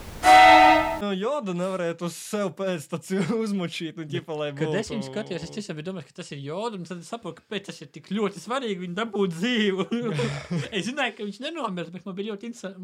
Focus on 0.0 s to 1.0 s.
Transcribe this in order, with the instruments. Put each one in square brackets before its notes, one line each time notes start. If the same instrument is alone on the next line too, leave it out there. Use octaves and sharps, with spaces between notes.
[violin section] D#4 E5 A5 [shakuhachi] F#5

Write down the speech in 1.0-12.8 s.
Joda nevarētu uz sev pēc tāds uzmučīt, nu, ķipa, lai Kad būtu. es viņu skatījos, es tiešām biju domājis, ka tas ir jods, un tad es saprotu, kāpēc tas ir tik ļoti svarīgi viņu dabūt dzīvu. es zināju, ka viņš nenomirs, bet man bija ļoti interesanti.